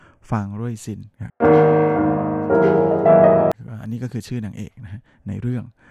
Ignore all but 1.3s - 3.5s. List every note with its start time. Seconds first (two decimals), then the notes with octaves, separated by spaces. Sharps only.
1.40 G#1 G#2 D#3 A#3 A#4
1.95 G#1 G#2 D#3 A#3
2.50 G#1 F#2 E3 A#3 E4 A#4
2.64 G#4
2.78 A#4
2.91 D#5
3.05 G#1 F#2 E3 A#3 E4 E5
3.24 D#5